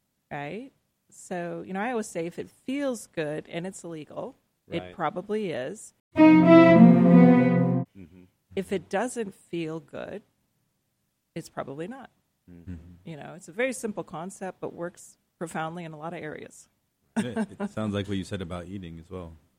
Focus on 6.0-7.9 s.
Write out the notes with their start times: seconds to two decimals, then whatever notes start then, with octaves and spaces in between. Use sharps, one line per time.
6.17 C3 F3 D#4
6.48 E4
6.80 A#3
7.11 B3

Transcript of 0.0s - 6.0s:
right? So, you know, I always say if it feels good and it's legal, Right. it probably is.